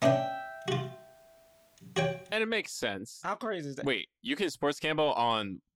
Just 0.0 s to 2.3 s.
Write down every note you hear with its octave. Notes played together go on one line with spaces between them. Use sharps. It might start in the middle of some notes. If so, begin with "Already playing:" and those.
B3 C#4 D4 E5 G5
F4 F#4
F#4 C#5 G5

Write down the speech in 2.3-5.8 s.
and it makes sense How crazy is that? wait you can sports gamble on?